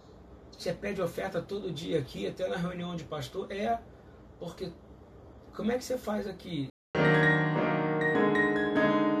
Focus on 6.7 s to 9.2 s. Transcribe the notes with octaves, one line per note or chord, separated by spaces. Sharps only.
D#3 F#3 A#3 D4
A#6
G#6
A#6
D#3 F#3 A#3 D4
A#6
D3 G#3 D#4 G#6
A#6
G#6
D3 G#3 D#4 G#6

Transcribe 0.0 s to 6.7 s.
você pede oferta todo dia aqui, até na reunião de pastor? É, porque como é que você faz aqui?